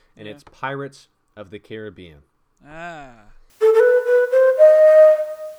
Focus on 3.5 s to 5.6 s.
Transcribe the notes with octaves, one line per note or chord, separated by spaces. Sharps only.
A4
A4
B4
B4
C5
D#5